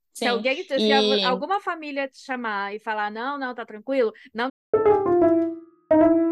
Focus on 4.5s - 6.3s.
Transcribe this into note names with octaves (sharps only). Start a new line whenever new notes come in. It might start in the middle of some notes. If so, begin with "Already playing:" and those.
A4
G#4
G4
F4
E4
D#4
E4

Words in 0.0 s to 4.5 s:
Se Sim. alguém, se E- al- alguma família te chamar e falar, não, não, tá tranquilo, não